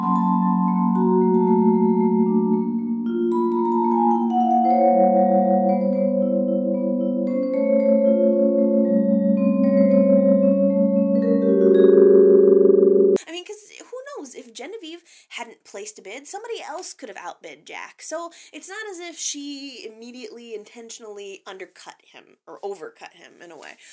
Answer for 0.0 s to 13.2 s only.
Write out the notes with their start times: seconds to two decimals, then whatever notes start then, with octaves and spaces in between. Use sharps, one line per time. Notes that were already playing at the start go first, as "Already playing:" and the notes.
Already playing: F#3 A#3 C#4 A5 B5 C6
0.16 F#3 A5
0.42 F#3
0.68 A#3
0.95 F#4 A#5
1.21 A3
1.34 A5
1.48 A3
1.74 A3
2.00 A3
2.26 D4
2.53 A#3
2.79 A#3
3.06 F4
3.32 A#3 B5
3.52 A#5
3.59 A#3
3.65 A#5
3.72 A5
3.84 A#3
3.91 G#5
4.11 E4 G5
4.30 F#5
4.37 E4 F5
4.51 F#5
4.64 E4 C5
4.71 C#5
4.90 G3
5.17 G3
5.42 G3
5.69 B3 C5
5.81 C#5
5.93 B3 C5
6.22 E4
6.48 E4
6.74 B3
7.01 E4
7.27 C#4 C5
7.43 C5
7.54 A3 C#5
7.80 A3 C#5
8.06 F4
8.33 C#4
8.58 A3
8.85 G3
9.11 G3
9.37 C4
9.64 G3 C#5
9.77 C5
9.90 C4 C#5
10.17 G3
10.43 C#4
10.70 A3
10.96 C#4
11.15 B4
11.22 C#4 A#4
11.42 G4
11.49 F#4
11.61 F#4
11.75 C#4 G#4
11.81 G4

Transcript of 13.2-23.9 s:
I mean because who knows? If genevieve hadn't placed a bid somebody else could have outbid jack. So it's not as if she immediately intentionally undercut him or overcut him in a way.